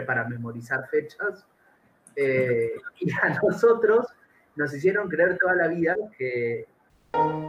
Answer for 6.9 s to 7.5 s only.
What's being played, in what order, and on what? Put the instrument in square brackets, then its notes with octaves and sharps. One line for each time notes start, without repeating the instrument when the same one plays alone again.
[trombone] D#3 [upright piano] A#4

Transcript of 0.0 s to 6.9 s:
para memorizar fechas. Eh, y a nosotros nos hicieron creer toda la vida que